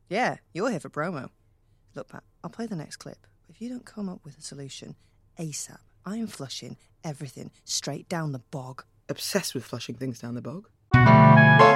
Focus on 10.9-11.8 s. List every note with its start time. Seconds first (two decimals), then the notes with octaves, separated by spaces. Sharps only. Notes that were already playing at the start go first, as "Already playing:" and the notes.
10.93 B2 F#4
11.06 B2 D3 F3 G3 A3
11.36 G#5
11.59 A4 C#5 F5 C6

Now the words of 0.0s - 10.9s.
Yeah, you're here for promo. Look, Pat, I'll play the next clip. If you don't come up with a solution ASAP, I'm flushing everything straight down the bog. Obsessed with flushing things down the bog.